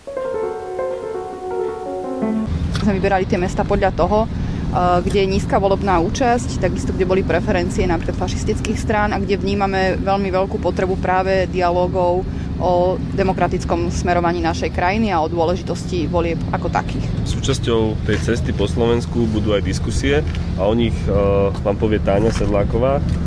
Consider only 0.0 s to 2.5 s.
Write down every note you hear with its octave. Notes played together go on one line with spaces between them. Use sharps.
C#5
C5
A#4
A4
F#4
C5
A#4
A4
F#4
F#4
A#4
A4
F#4
C#4
C4
A3